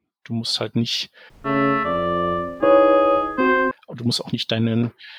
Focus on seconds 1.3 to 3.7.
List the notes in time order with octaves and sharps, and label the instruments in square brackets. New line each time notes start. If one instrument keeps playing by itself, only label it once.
[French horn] C#3 [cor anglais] A3
[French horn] F2 [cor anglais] D5
[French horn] D#4 [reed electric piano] E4 B4 C#5 [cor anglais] G#4
[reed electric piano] C4 F#4 [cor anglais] C5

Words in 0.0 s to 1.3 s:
du musst halt nicht,